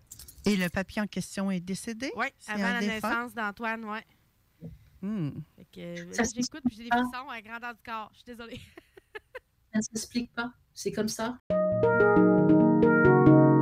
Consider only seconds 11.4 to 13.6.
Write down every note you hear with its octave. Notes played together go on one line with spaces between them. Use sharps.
F#3 D#5
A#2
A#4
A#3
G#4
F#3 D#4
D#3
D#4
A#3
A#3 A#4
C#3 F#4
C#3 D#4